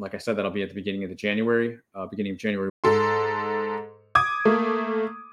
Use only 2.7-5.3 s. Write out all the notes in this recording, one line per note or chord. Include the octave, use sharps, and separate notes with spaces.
G#2 A4 C6
D6 D#6 G#6
A3 A#3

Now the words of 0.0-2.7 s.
Like I said, that'll be at the beginning of the January, uh, beginning of January